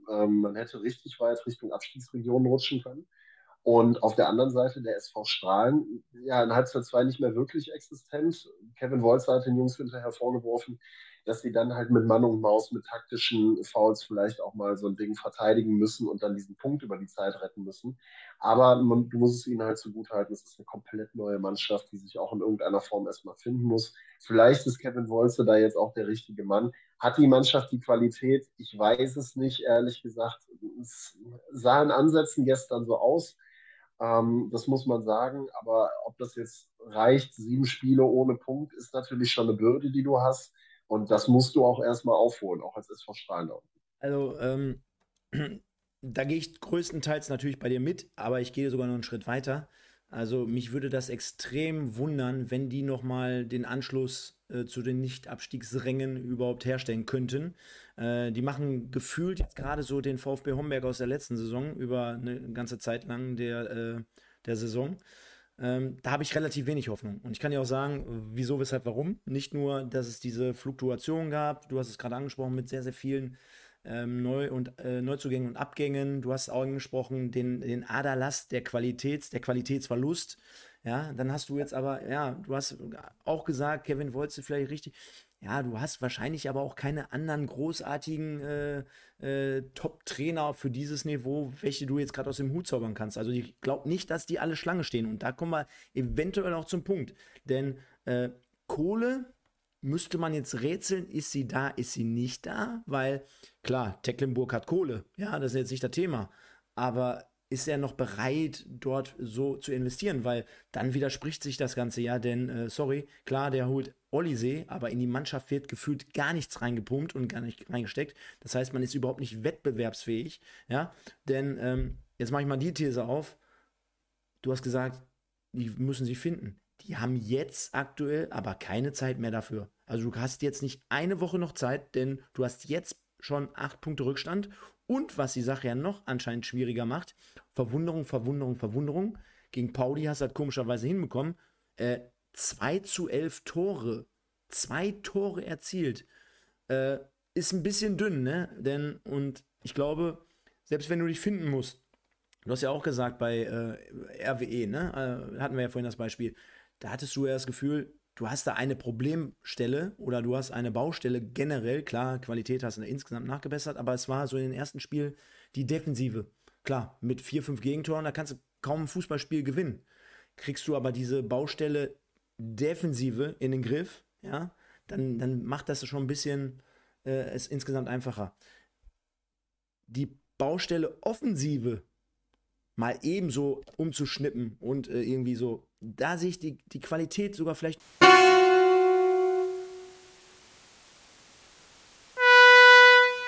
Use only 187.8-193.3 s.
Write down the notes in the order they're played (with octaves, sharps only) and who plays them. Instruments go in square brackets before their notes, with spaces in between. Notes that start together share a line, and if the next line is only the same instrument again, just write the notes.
[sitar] F4 F#4
[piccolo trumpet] B4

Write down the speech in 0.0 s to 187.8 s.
Ähm, man hätte richtig weit Richtung Abstiegsregionen rutschen können. Und auf der anderen Seite der SV Strahlen, ja, in Halbzeit 2 nicht mehr wirklich existent. Kevin Wolzer hat den Jungs hinterher vorgeworfen, dass sie dann halt mit Mann und Maus, mit taktischen Fouls vielleicht auch mal so ein Ding verteidigen müssen und dann diesen Punkt über die Zeit retten müssen. Aber man, du musst es ihnen halt zugutehalten, es ist eine komplett neue Mannschaft, die sich auch in irgendeiner Form erstmal finden muss. Vielleicht ist Kevin Wolze da jetzt auch der richtige Mann. Hat die Mannschaft die Qualität? Ich weiß es nicht, ehrlich gesagt. Es sah in Ansätzen gestern so aus ähm, das muss man sagen. Aber ob das jetzt reicht, sieben Spiele ohne Punkt, ist natürlich schon eine Bürde, die du hast. Und das musst du auch erstmal aufholen, auch als SV Strahlenau. Also, ähm, da gehe ich größtenteils natürlich bei dir mit, aber ich gehe sogar noch einen Schritt weiter. Also mich würde das extrem wundern, wenn die nochmal den Anschluss äh, zu den Nicht-Abstiegsrängen überhaupt herstellen könnten. Äh, die machen gefühlt jetzt gerade so den VfB Homberg aus der letzten Saison über eine ganze Zeit lang der, äh, der Saison. Ähm, da habe ich relativ wenig Hoffnung. Und ich kann dir auch sagen, wieso, weshalb, warum. Nicht nur, dass es diese Fluktuation gab, du hast es gerade angesprochen, mit sehr, sehr vielen ähm, Neu- und äh, Neuzugängen und Abgängen. Du hast auch angesprochen, den, den Aderlass der Qualitäts, der Qualitätsverlust. Ja, dann hast du jetzt aber, ja, du hast auch gesagt, Kevin Wolze vielleicht richtig. Ja, du hast wahrscheinlich aber auch keine anderen großartigen äh, äh, Top-Trainer für dieses Niveau, welche du jetzt gerade aus dem Hut zaubern kannst. Also ich glaube nicht, dass die alle Schlange stehen. Und da kommen wir eventuell auch zum Punkt. Denn äh, Kohle müsste man jetzt rätseln, ist sie da, ist sie nicht da? Weil, klar, Tecklenburg hat Kohle. Ja, das ist jetzt nicht das Thema. Aber ist er noch bereit, dort so zu investieren? Weil dann widerspricht sich das Ganze ja, denn, äh, sorry, klar, der holt Ollisee, aber in die Mannschaft wird gefühlt gar nichts reingepumpt und gar nicht reingesteckt. Das heißt, man ist überhaupt nicht wettbewerbsfähig, ja, denn ähm, jetzt mache ich mal die These auf. Du hast gesagt, die müssen sie finden. Die haben jetzt aktuell aber keine Zeit mehr dafür. Also du hast jetzt nicht eine Woche noch Zeit, denn du hast jetzt schon acht Punkte Rückstand. Und was die Sache ja noch anscheinend schwieriger macht, Verwunderung, Verwunderung, Verwunderung. Gegen Pauli hast du halt komischerweise hinbekommen. Äh, 2 zu 11 Tore. Zwei Tore erzielt. Äh, ist ein bisschen dünn, ne? Denn, und ich glaube, selbst wenn du dich finden musst, du hast ja auch gesagt bei äh, RWE, ne? Äh, hatten wir ja vorhin das Beispiel. Da hattest du ja das Gefühl, du hast da eine Problemstelle oder du hast eine Baustelle generell. Klar, Qualität hast du insgesamt nachgebessert, aber es war so in den ersten Spielen die Defensive. Klar, mit vier, fünf Gegentoren, da kannst du kaum ein Fußballspiel gewinnen. Kriegst du aber diese Baustelle Defensive in den Griff, ja, dann, dann macht das schon ein bisschen äh, es insgesamt einfacher. Die Baustelle Offensive mal ebenso umzuschnippen und äh, irgendwie so da sehe ich die, die Qualität sogar vielleicht